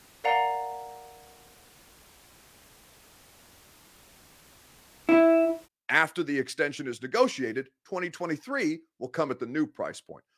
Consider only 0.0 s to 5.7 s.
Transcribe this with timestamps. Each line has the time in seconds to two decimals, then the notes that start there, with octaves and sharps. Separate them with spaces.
0.24 A#4 D5 F5 F#5 A#5
5.09 E4